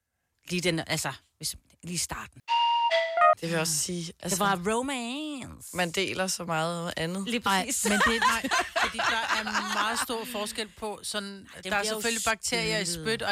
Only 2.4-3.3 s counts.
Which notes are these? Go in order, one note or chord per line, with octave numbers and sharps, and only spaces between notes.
A#5
E5
D#5 F5